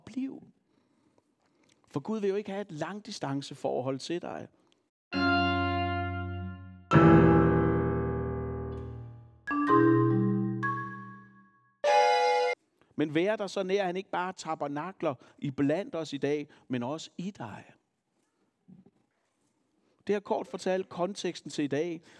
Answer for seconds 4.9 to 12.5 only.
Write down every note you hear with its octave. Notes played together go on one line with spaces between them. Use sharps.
F#2 C#4 F4 F5
D#1 E3 E6
D4 G#6
B2 E4 G#4 C6 G6 A#6
G3
C#6 G#6
B4 D5 F5 G#5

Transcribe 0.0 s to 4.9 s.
bliv. For Gud vil jo ikke have et langdistanceforhold til dig.